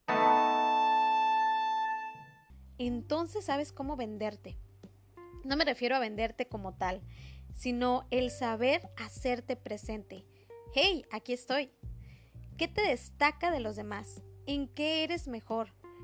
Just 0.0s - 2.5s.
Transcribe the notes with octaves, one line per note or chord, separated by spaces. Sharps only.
A3 B3 D#4 A5